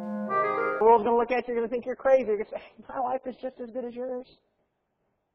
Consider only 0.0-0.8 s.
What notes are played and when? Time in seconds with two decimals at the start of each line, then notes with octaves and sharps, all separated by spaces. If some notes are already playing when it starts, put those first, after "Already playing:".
Already playing: F3 G#3
0.28 C3 D#3 G#3 G4
0.42 G#4
0.57 A#4